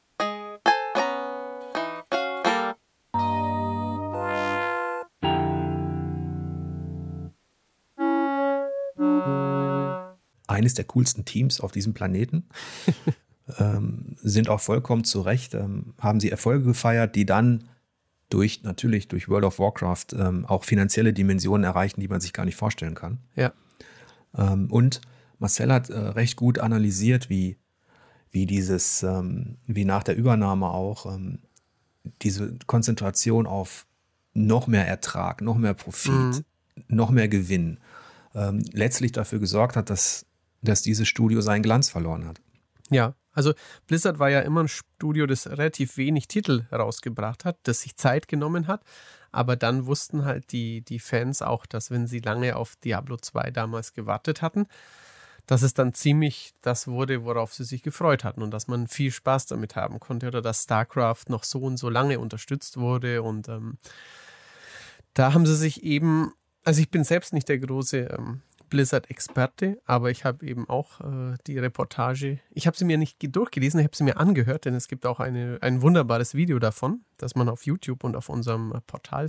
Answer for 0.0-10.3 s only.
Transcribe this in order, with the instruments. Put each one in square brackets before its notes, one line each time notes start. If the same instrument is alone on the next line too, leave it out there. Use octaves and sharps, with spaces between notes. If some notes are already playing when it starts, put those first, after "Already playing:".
[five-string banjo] G#3 G#4 D#5
A4 C5 G#5
B3 C#4 D5 A#5
E3 D#4
C#4 F#4 F5
G3 A#3 A4 A#4
[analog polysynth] G2 D#5 [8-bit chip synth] A#3 [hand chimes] A#5
[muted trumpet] F4 [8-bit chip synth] B4 A5
[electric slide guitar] F2 D3 E4 G4 G5 A#5
[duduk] C#4 [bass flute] E4
[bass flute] C#5
[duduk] F#3 [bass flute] D4
[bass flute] C#3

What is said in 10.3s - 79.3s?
eines der coolsten Teams auf diesem Planeten. ähm, sind auch vollkommen zu Recht, ähm, haben sie Erfolge gefeiert, die dann durch natürlich durch World of Warcraft ähm, auch finanzielle Dimensionen erreichen, die man sich gar nicht vorstellen kann. Ja. Ähm, und Marcel hat äh, recht gut analysiert, wie, wie dieses, ähm, wie nach der Übernahme auch ähm, diese Konzentration auf noch mehr Ertrag, noch mehr Profit, mhm. noch mehr Gewinn ähm, letztlich dafür gesorgt hat, dass, dass dieses Studio seinen Glanz verloren hat. Ja, also Blizzard war ja immer ein Studio, das relativ wenig Titel herausgebracht hat, das sich Zeit genommen hat. Aber dann wussten halt die, die Fans auch, dass wenn sie lange auf Diablo 2 damals gewartet hatten, dass es dann ziemlich das wurde, worauf sie sich gefreut hatten und dass man viel Spaß damit haben konnte oder dass StarCraft noch so und so lange unterstützt wurde. Und ähm, da haben sie sich eben, also ich bin selbst nicht der große ähm, Blizzard-Experte, aber ich habe eben auch äh, die Reportage, ich habe sie mir nicht durchgelesen, ich habe sie mir angehört, denn es gibt auch eine, ein wunderbares Video davon, das man auf YouTube und auf unserem Portal